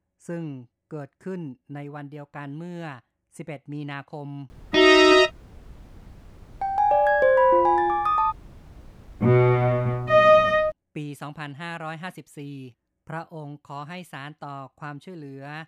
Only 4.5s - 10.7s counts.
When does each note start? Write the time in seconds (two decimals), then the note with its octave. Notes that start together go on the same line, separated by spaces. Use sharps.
4.74 D#4 F#4 D#5 E5 A#5
6.61 G5
6.78 G#5
6.91 D5
7.07 G#6
7.22 C5
7.37 B5
7.52 F4
7.65 G#5
7.78 A6
7.90 D6
8.05 D#6
8.18 A5
9.23 B2
10.09 D#5